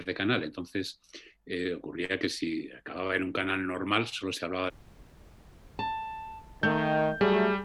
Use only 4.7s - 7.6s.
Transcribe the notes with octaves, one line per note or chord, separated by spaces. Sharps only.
A5
D#3 A3 G6
F#3 G3 A3 G#4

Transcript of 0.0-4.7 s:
de canal. Entonces eh, ocurría que si acababa en un canal normal solo se hablaba